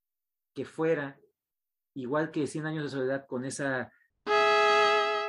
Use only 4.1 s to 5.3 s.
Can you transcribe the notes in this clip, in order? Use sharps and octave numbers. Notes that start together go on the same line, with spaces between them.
G#4 E5